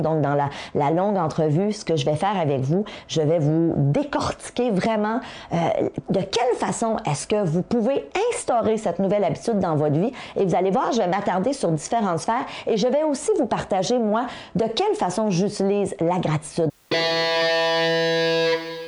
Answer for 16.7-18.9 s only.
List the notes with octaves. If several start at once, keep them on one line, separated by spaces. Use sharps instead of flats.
B4 E5